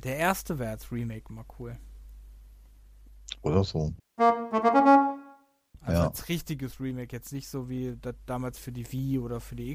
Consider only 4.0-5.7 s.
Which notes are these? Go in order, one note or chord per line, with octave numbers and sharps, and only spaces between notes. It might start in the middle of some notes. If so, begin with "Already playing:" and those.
A#3
A3
A#3
C#4
C#4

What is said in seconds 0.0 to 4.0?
Der erste wäre als Remake mal cool. Oder so.